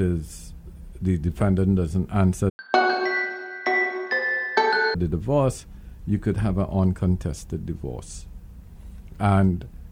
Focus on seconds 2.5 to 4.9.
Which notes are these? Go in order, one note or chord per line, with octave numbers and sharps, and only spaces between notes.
G6
F#4 F#6
G6
B6
F#4 B6
C5 A6
A4 G6
F#6